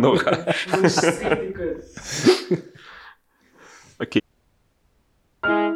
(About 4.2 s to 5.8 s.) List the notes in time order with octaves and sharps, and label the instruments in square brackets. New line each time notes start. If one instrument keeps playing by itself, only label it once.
[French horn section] G#3 [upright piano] E4 F6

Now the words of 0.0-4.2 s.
noch. okay,